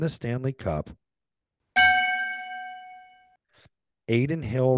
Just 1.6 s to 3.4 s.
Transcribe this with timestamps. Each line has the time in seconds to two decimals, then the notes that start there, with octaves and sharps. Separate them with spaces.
1.76 F#5 G6 C#7 F#7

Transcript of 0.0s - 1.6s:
the Stanley Cup,